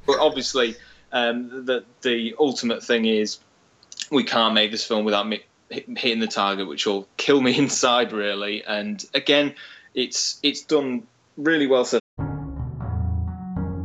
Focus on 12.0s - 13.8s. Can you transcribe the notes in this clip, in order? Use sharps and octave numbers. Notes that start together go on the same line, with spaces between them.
D1 D3 D#3 C#4
C2
D2 B2
E2 A2 C#3 F#3
F#3
F2 D#3 C#4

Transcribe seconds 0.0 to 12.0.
but obviously, um, the the ultimate thing is we can't make this film without me hitting the target, which will kill me inside really. And again, it's it's done really well so